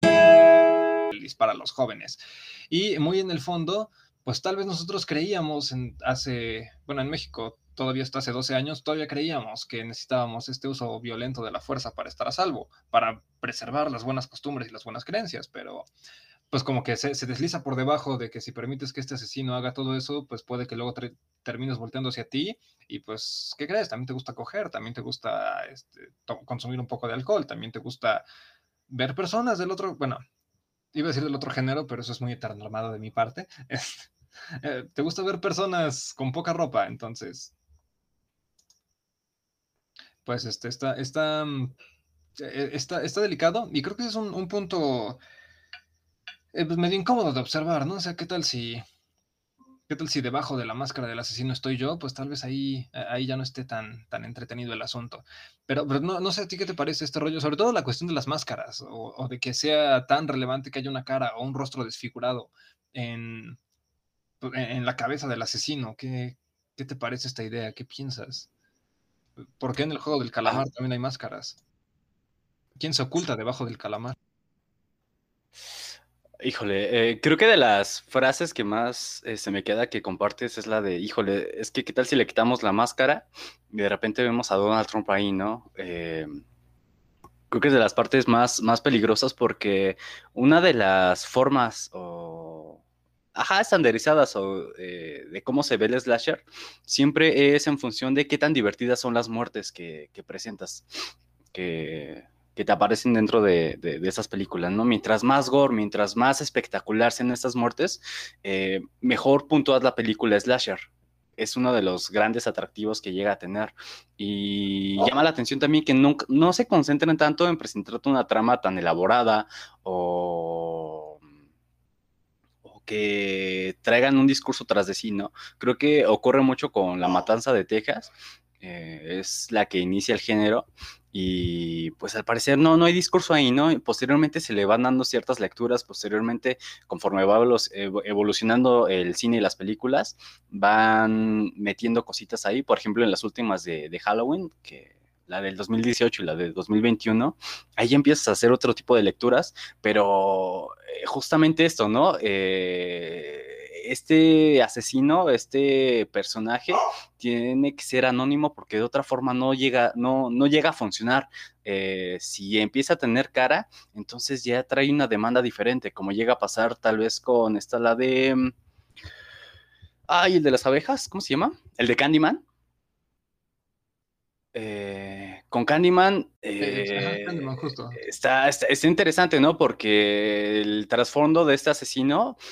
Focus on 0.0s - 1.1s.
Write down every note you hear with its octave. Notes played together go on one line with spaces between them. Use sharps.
E4 G#4